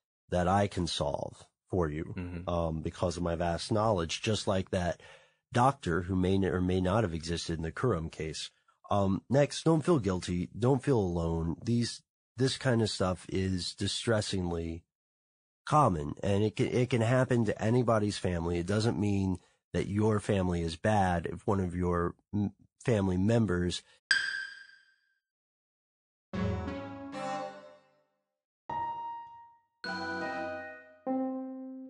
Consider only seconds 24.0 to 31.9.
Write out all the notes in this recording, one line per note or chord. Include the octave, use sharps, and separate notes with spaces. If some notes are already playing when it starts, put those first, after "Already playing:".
G6
E2 G#2 F#3 E4
C#4
G2 D3 C4
A#5
F#2 B3 E4 G5 F#6
C4 D#5
C4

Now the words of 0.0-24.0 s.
that I can solve for you, Mhm. um, because of my vast knowledge, just like that doctor who may or may not have existed in the Kuřim case. Um, next, don't feel guilty. Don't feel alone. These, this kind of stuff is distressingly common and it can, it can happen to anybody's family. It doesn't mean that your family is bad if one of your family members